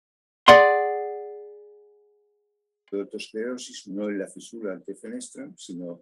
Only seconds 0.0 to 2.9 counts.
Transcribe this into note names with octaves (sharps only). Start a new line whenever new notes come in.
G#4 D5 F#5 C6